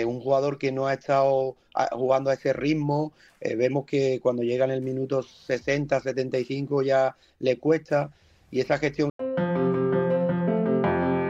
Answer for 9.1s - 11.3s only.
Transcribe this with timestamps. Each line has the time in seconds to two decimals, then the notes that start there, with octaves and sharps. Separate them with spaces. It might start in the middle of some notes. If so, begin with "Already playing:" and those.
9.19 C4
9.37 F3
9.55 C3
9.74 C3
9.92 F3
10.10 C4
10.29 F3
10.48 A3
10.66 C3
10.84 F2
11.02 C3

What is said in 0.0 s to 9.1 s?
un jugador que no ha estado jugando a ese ritmo, vemos que cuando llega en el minuto 60, 75 ya le cuesta y esa gestión